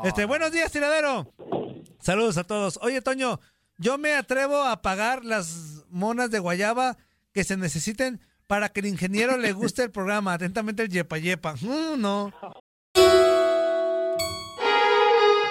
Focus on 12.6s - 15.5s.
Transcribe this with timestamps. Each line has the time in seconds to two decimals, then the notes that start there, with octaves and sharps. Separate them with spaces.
12.95 B3 E4 F#4
14.19 C#6
14.60 G#4 A#4 B4
15.15 G#4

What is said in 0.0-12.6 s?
Este, buenos días, tiradero. Saludos a todos. Oye, Toño, yo me atrevo a pagar las monas de guayaba que se necesiten para que el ingeniero le guste el programa. Atentamente el yepa yepa. Mm, no,